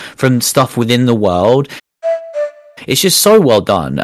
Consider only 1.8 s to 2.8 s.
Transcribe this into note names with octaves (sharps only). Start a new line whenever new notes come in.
E5
D5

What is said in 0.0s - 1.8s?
from stuff within the world world.